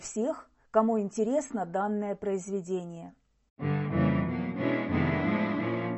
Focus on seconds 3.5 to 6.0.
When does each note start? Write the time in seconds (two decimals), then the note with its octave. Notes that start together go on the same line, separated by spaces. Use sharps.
3.59 G2 D3 G3
3.92 F2 C#3 E3 G3 A#3
4.24 B2 F#3 A#3
4.58 B2 G#3 C#4 D4 E4
4.90 F2 C3 D#3 G#3 B3 D4 E4
5.24 A2 F3 G#3
5.57 A#2 F3 A#3 C#4